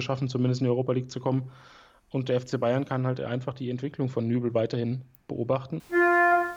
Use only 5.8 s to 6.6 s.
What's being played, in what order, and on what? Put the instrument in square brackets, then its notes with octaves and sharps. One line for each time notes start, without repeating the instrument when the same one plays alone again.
[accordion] F4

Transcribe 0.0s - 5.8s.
schaffen, zumindest in die Europa League zu kommen. Und der FC Bayern kann halt einfach die Entwicklung von Nübel weiterhin beobachten